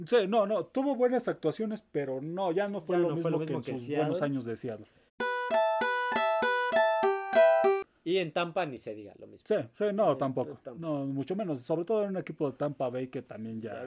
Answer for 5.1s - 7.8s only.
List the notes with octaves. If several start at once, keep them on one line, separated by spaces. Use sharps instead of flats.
B4
E5 A5
B4
E5 A5
B4
E5 A5
G4
B4 E5 G5
G4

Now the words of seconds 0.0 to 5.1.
Sí, no, no, tuvo buenas actuaciones, pero no, ya no fue, lo, mismo que en sus buenos años de Seattle.